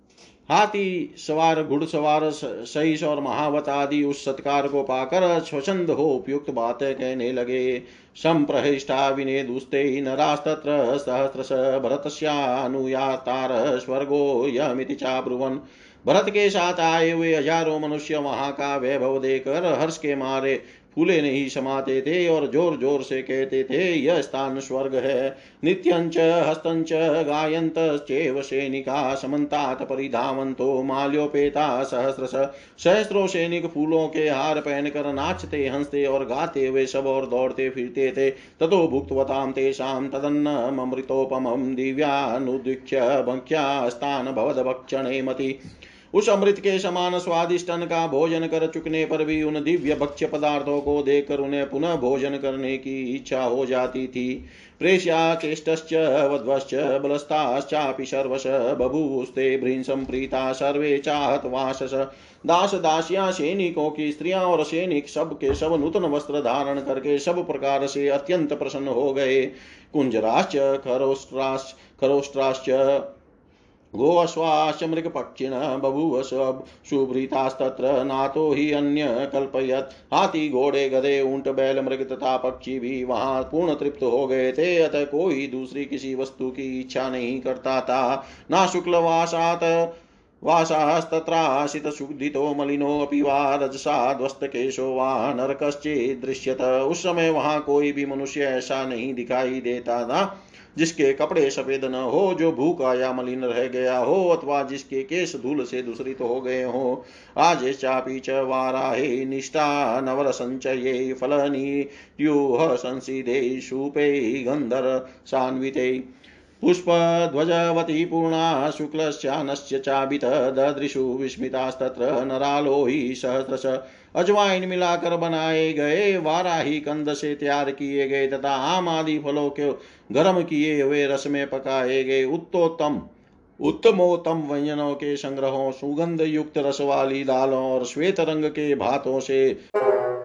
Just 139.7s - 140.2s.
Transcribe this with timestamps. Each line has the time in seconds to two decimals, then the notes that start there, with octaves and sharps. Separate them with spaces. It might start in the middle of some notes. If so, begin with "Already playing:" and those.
139.74 G#3
139.80 C3
139.86 B2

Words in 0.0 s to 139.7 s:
हाथी सवार, घुड़सवार सहिष और महावत आदि उस सत्कार को पाकर स्वचंद हो उपयुक्त बातें कहने लगे। संप्रहिष्ठा विने दुस्ते नरास्तत्र सहस्रश भरतस्यानुयातार स्वर्गो यमिति चाब्रुवन्। भरत के साथ आए हुए हज़ारों मनुष्य वहाँ का वैभव देकर हर्ष के मारे फूले नहीं समाते थे और ज़ोर ज़ोर से कहते थे, यह स्थान स्वर्ग है। नित्यंच, हस्तंच, गायंत, चेव सैनिका, समन्तात, परिधावंतो, माल्योपेता सहस्र सहस्रो सैनिक फूलों के हार पहनकर नाचते, हँसते और गाते हुए सब और दौड़ते फिरते थे। ततो भुक्तवताम तेषाम तदन्नमृतोपमं दिव्यानुदीक्ष्य भक्ष्या स्थान भवदभक्षणे मति। उस अमृत के समान स्वादिष्ट का भोजन कर चुकने पर भी उन दिव्य भक्ष्य पदार्थों को देखकर उन्हें पुनः भोजन करने की इच्छा हो जाती थी। प्रेष्या चेष्टश्च, वध्वश्च, बलस्ताश्चापि सर्वश, बभूस्ते भ्रीं प्रीता सर्वे चाहत वासस। दास दासियाँ सैनिकों की स्त्रियाँ और सैनिक सब के सब नूतन वस्त्र धारण करके सब प्रकार से अत्यंत प्रसन्न हो गए। कुंजराश्च, खरोष्ट्राश्च खरोष्ट्राश्च गोऽश्वाश्च मृगपक्षिण बभूव सुभृतास्तत्र नातो हि अन्य कल्पयत। हाथी, घोड़े, गधे, ऊँट, बैल, मृग तथा पक्षी भी वहाँ पूर्ण तृप्त हो गए थे, अतः कोई दूसरी किसी वस्तु की इच्छा नहीं करता था। ना शुक्लवासात वासास्तत्राशितशुद्धितो मलिनोऽपि वा रजसाध्वस्तकेशो वा नरकश्चिदृश्यत उस समय वहाँ कोई भी मनुष्य ऐसा नहीं दिखाई देता था। जिसके कपड़े सफ़ेद न हो, जो भूखा या मलिन रह गया हो, अथवा जिसके केश धूल से दूसरित तो हो गए हो। आज चापी च वाराहे निष्ठा, नवर संचये फलनी त्यूह संसिदे शूपे गंधर सान्विते। पुष्पध्वजवती पूर्णा शुक्लश्चानस्य चाबित ददृशु विस्मितास्तत्र, नरालोही सहस्रश। अजवाइन मिलाकर बनाए गए वाराही कंद से तैयार किए गए तथा आम आदि फलों के गर्म किए हुए रस में पकाए गए उत्तोत्तम, उत्तमोत्तम व्यंजनों के संग्रहों सुगंध युक्त रस वाली दालों और श्वेत रंग के भातों से